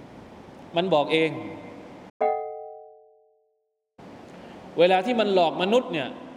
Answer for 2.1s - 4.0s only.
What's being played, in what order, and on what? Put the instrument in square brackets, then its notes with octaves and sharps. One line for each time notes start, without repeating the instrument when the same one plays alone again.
[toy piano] A4 D#5 F#5 G5